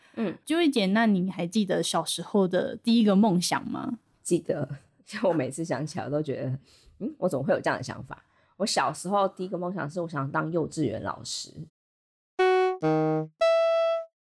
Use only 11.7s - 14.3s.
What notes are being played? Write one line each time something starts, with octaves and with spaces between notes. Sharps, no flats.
F#4
D#3
E5